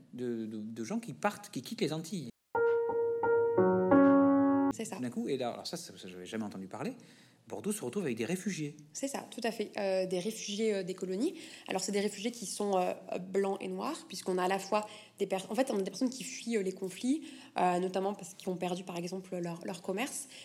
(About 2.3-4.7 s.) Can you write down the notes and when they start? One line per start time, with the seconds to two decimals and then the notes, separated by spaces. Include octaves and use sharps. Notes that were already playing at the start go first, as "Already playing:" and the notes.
2.55 A#4
2.89 A#4
3.23 A#4
3.57 F#3
3.91 C#4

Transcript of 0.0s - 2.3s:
de, de, gens qui partent, qui quittent les Antilles.